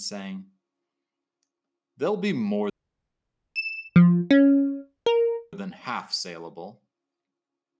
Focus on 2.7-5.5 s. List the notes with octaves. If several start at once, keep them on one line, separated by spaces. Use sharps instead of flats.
E7
F3
C#4
A#4